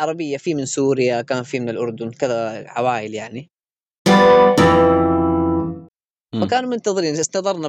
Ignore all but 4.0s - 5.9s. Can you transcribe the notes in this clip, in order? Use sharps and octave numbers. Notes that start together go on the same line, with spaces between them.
F3 G3 B3
F2 C#3 E3